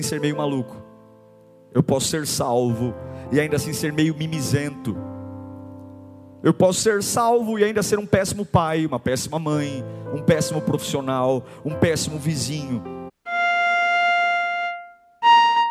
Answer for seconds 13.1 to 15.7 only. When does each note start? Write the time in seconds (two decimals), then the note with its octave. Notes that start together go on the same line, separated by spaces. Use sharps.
13.30 F5
15.24 A#5